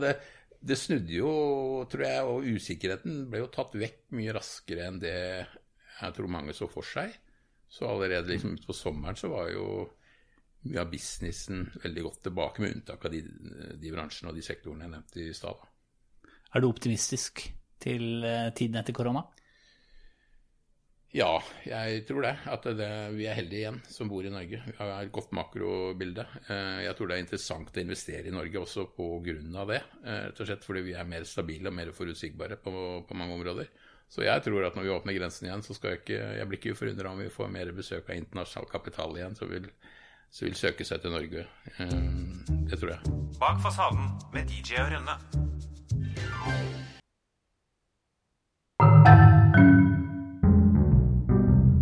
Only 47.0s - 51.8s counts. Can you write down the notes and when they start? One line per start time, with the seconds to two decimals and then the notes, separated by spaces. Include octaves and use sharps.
48.80 A2 D3 D#3
49.05 F2 G#2 F5 E6 G6 A6
49.54 F#3 C#4
50.43 F2 G3 G#3
50.75 D2
50.92 B1
51.29 B2 G3
51.48 E1 C2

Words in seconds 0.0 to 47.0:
og det det snudde jo, tror jeg, og usikkerheten ble jo tatt vekk mye raskere enn det jeg tror mange så for seg. Så allerede liksom utpå sommeren så var jo mye av businessen veldig godt tilbake, med unntak av de, de bransjene og de sektorene jeg nevnte i stad. Er du optimistisk til eh, tiden etter korona? Ja, jeg tror det. At det, vi er heldige igjen som bor i Norge. Vi har et godt makrobilde. Eh, jeg tror det er interessant å investere i Norge også pga. det. Eh, rett og slett fordi vi er mer stabile og mer forutsigbare på, på, mange områder. Så jeg tror at når vi åpner grensen igjen, så skal jeg ikke Jeg blir ikke forundra om vi får mer besøk av internasjonal kapital igjen, så vil, så vil søke seg til Norge. Det tror jeg. Bak fasaden med DJ og Rønne.